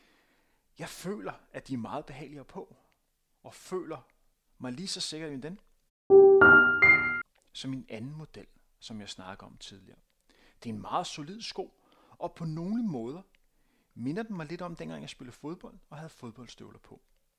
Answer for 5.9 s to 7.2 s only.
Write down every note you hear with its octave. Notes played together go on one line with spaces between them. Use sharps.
G4
F6
C7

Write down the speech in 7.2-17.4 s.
som min anden model, som jeg snakkede om tidligere. Det er en meget solid sko, og på nogle måder minder den mig lidt om, dengang jeg spillede fodbold og havde fodboldstøvler på.